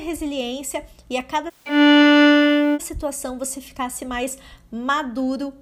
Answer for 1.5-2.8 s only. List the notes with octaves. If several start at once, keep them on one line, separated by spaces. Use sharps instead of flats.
D4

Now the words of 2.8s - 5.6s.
situação você ficasse mais maduro